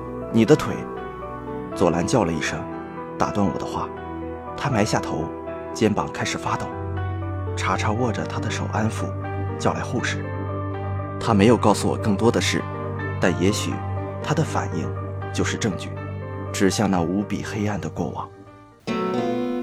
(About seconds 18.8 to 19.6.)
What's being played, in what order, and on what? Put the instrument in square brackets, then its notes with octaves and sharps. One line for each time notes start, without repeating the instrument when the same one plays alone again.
[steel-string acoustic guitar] F#3 A3 B3
B3 F4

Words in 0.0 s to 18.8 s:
你的腿？左兰叫了一声，打断我的话。他埋下头，肩膀开始发抖。查查握着他的手安抚，叫来护士。他没有告诉我更多的事，但也许他的反应就是证据，指向那无比黑暗的过往。